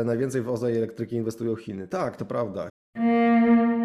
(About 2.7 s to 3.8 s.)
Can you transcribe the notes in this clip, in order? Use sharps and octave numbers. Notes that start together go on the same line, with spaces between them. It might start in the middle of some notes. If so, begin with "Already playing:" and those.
A#3